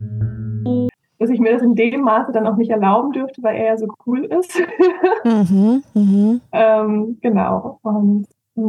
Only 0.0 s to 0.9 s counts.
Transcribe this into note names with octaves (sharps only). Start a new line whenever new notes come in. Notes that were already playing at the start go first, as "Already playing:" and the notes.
Already playing: A2 G#3
A2
B3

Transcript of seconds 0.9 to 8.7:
dass ich mir das in dem Maße dann auch nicht erlauben dürfte, weil er ja so cool ist. mhm, mh. ähm, genau. Und